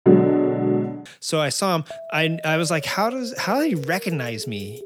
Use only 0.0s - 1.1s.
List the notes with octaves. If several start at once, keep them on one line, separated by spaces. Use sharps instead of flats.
B2 D3 F#3 G#3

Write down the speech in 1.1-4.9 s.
So I saw him. I I was like, how does how do he recognize me?